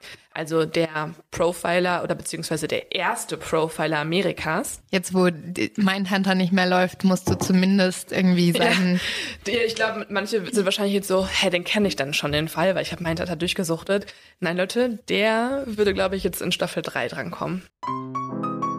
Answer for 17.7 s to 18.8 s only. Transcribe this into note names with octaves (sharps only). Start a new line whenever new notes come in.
B5
C3 C6
C#6
E3 G#3 C4 E4
D#6
C#6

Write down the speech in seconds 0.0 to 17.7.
Also der Profiler oder beziehungsweise der erste Profiler Amerikas. Jetzt, wo mein Hunter nicht mehr läuft, musst du zumindest irgendwie seinen. Der, ich glaube, manche sind wahrscheinlich jetzt so, hä, den kenne ich dann schon den Fall, weil ich habe Mindhunter durchgesuchtet. Nein, Leute, der würde, glaube ich, jetzt in Staffel 3 drankommen.